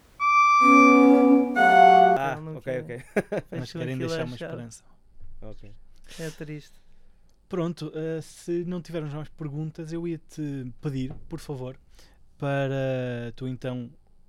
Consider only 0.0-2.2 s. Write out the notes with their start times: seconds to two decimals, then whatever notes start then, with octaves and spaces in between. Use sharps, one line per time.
0.21 D6
0.62 B3 C#4
1.56 F#3 A3 G4 F5 F#5